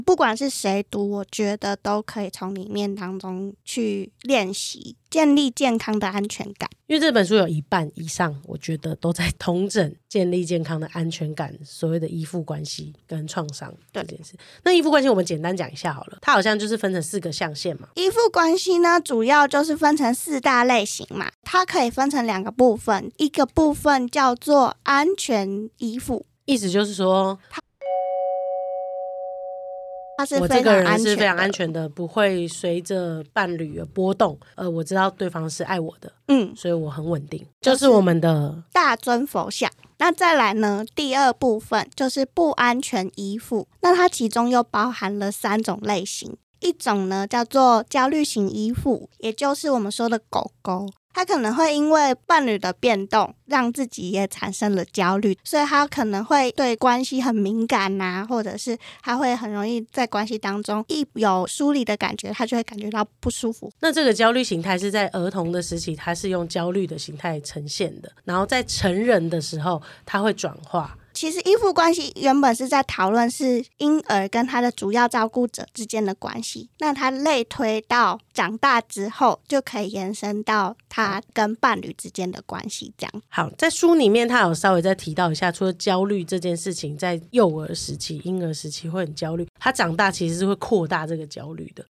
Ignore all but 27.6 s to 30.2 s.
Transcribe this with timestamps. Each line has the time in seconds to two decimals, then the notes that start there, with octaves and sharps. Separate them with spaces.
27.81 C#5 F#5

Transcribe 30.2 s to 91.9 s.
我这个人是非常安。全的，不会随着伴侣而波动。呃，我知道对方是爱我的，嗯，所以我很稳定，就就是是我们的大尊佛像。那再来呢？第二部分就是不安全依附，那它其中又包含了三种类型，一种呢叫做焦虑型依附，也就是我们说的狗狗。他可能会因为伴侣的变动，让自己也产生了焦虑，所以他可能会对关系很敏感呐、或者是他会很容易在关系当中一有疏离的感觉，他就会感觉到不舒服。那这个焦虑形态是在儿童的时期，他是用焦虑的形态呈现的，然后在成人的时候，他会转化。其实依附关系原本是在讨论是婴儿跟他的主要照顾者之间的关系，那他类推到长大之后，就可以延伸到他跟伴侣之间的关系，这样。好，在书里面他有稍微再提到一下，除了焦虑这件事情，在幼儿时期、婴儿时期会很焦虑，他长大其实是会扩大这个焦虑的。